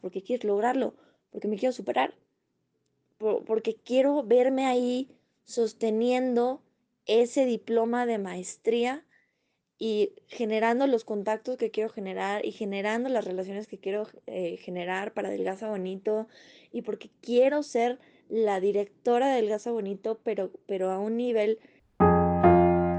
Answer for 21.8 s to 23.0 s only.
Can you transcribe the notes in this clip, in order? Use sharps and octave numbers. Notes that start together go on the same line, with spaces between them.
F2 G#4
F2 F4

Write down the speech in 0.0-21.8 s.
¿Por qué quieres lograrlo? Porque me quiero superar, por, porque quiero verme ahí sosteniendo ese diploma de maestría y generando los contactos que quiero generar y generando las relaciones que quiero eh, generar para Delgaza Bonito y porque quiero ser la directora de Delgaza Bonito, pero, pero a un nivel